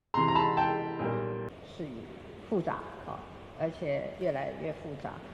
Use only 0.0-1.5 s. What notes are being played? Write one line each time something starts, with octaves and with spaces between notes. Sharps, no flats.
C#2 C3 E3 A#5 C6
A#5
A5 B5
G5 A5
B1 A#2 G3 A#3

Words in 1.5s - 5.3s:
是复杂。而且越来越复杂，